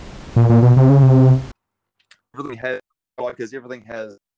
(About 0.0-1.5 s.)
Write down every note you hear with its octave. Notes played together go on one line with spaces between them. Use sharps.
A#2
A#2
B2
C3
C#3
C3